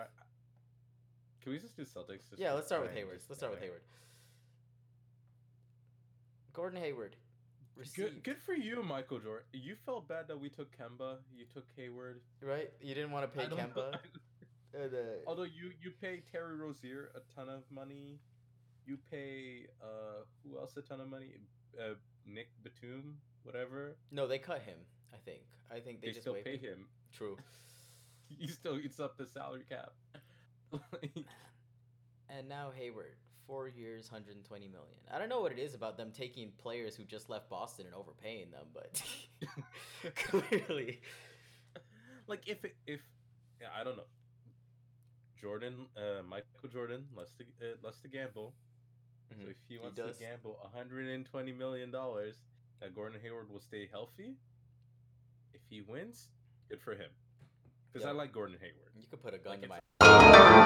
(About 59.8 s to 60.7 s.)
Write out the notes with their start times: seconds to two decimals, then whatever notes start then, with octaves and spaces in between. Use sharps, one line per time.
60.01 F2 G#2 A#4 D#6 F6
60.20 D2 D#5
60.33 G3 A3 D5
60.46 A2 F3